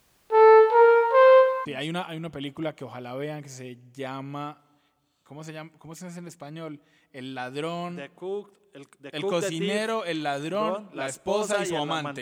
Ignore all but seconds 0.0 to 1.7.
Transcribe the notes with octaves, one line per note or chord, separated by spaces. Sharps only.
A4
A#4
C5